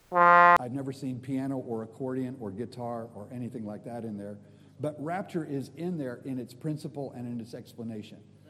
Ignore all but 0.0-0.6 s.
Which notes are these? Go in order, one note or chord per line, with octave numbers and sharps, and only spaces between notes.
F3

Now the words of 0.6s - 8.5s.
I've never seen piano or accordion or guitar or anything like that in there, but rapture is in there in its principle and in its explanation.